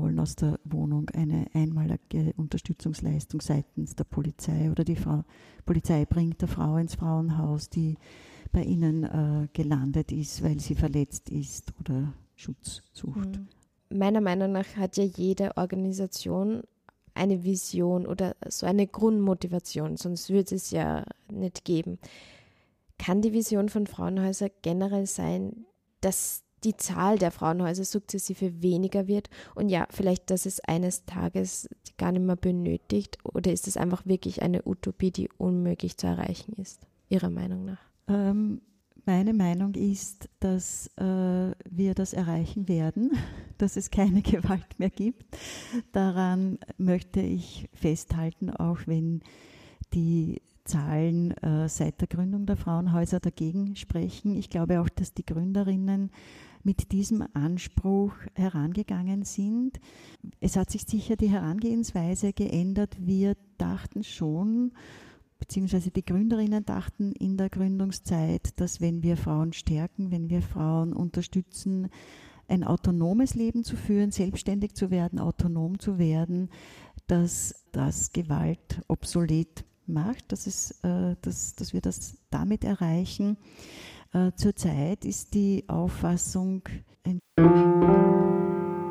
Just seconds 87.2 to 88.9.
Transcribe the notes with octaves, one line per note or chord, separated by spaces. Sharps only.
E3
F3
F3
G3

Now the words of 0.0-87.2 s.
wollen aus der Wohnung, eine einmalige Unterstützungsleistung seitens der Polizei oder die Frau, Polizei bringt der Frau ins Frauenhaus, die bei ihnen äh, gelandet ist, weil sie verletzt ist oder Schutz sucht. Mhm. Meiner Meinung nach hat ja jede Organisation eine Vision oder so eine Grundmotivation, sonst würde es ja nicht geben. Kann die Vision von Frauenhäusern generell sein, dass die Zahl der Frauenhäuser sukzessive weniger wird und ja, vielleicht, dass es eines Tages gar nicht mehr benötigt oder ist es einfach wirklich eine Utopie, die unmöglich zu erreichen ist, Ihrer Meinung nach? Ähm, meine Meinung ist, dass äh, wir das erreichen werden, dass es keine Gewalt mehr gibt. Daran möchte ich festhalten, auch wenn die Zahlen äh, seit der Gründung der Frauenhäuser dagegen sprechen. Ich glaube auch, dass die Gründerinnen mit diesem Anspruch herangegangen sind. Es hat sich sicher die Herangehensweise geändert. Wir dachten schon, beziehungsweise die Gründerinnen dachten in der Gründungszeit, dass wenn wir Frauen stärken, wenn wir Frauen unterstützen, ein autonomes Leben zu führen, selbstständig zu werden, autonom zu werden, dass das Gewalt obsolet macht, dass, es, äh, dass, dass wir das damit erreichen. Äh, zurzeit ist die Auffassung ein